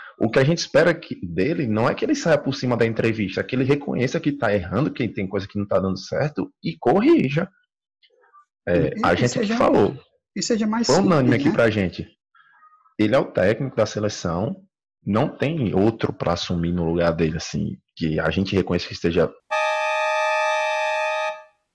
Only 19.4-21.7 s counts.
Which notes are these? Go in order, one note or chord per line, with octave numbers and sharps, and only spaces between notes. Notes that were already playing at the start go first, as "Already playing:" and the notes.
D#5 G#5 A5 D6 D#6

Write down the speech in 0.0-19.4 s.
o que a gente espera que, dele não é que ele saia por cima da entrevista, é que ele reconheça que está errando, que tem coisa que não está dando certo e corrija. É, e, a gente seja, que falou. E seja mais Foi unânime aqui né? pra gente. Ele é o técnico da seleção, não tem outro para assumir no lugar dele, assim, que a gente reconhece que esteja